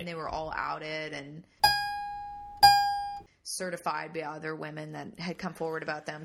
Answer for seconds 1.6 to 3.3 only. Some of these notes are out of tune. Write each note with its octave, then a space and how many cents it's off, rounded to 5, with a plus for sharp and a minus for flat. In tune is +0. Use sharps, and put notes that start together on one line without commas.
G#5 -25
G#5 -45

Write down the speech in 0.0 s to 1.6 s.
And they were all outed and